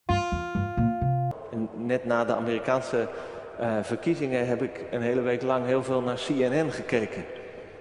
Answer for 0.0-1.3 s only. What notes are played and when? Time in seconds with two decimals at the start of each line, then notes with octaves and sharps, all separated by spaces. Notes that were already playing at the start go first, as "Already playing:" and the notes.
0.09 G2 F4
0.32 F2
0.55 G2
0.77 A#2
1.01 C3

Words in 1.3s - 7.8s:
net na de Amerikaanse uh, verkiezingen heb ik een hele week lang heel veel naar CNN gekeken.